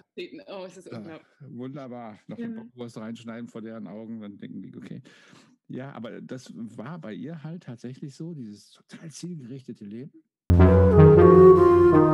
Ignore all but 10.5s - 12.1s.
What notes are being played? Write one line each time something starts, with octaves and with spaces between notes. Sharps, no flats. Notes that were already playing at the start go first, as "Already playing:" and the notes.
Already playing: F2
F#2
B4
G#4
D#3
F3 F#4 G#4
F4
D#3 D#4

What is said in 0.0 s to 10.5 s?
treten. Oh, es ist unglaublich. wunderbar. Noch ja. eine Bockwurst reinschneiden vor deren Augen, dann denken die, okay. Ja, aber das war bei ihr halt tatsächlich so, dieses total zielgerichtete Leben.